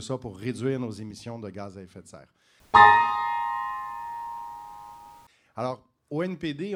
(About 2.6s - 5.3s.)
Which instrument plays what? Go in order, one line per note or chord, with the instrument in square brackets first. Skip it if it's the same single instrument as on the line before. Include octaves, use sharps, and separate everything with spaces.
[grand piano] G#5 A#5 C6 D#6 A6 A#6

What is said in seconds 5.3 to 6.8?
Alors, au NPD,